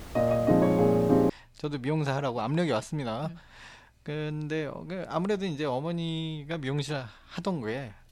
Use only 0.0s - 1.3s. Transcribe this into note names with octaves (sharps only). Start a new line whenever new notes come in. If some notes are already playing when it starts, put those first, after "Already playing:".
A#2 D#5
D#5
F3 G#3 C4 D#4 D#5
C#5
A#2 G#4
F3 G#3 C4 D#4 G4